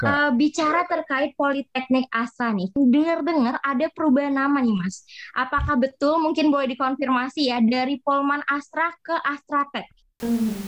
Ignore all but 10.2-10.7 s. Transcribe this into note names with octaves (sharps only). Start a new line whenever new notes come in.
A#3
A3
G3